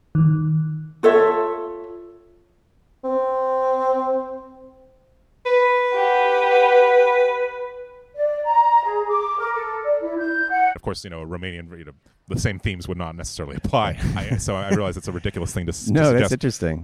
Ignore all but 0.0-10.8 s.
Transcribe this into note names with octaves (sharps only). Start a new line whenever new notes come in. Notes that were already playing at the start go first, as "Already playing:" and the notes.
D#3
F4 A4 C#5 E5
C4
B4
G4 F#5
D5
A#5
G#4
D6
A#4
A4
D5
E4
G6
F#5